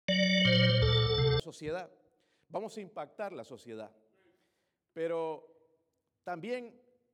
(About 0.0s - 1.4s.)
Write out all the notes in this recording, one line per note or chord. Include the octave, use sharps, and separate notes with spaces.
F#3 D5
A#2 C5
D2 A4
C3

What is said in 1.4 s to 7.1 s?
sociedad. Vamos a impactar la sociedad. Pero también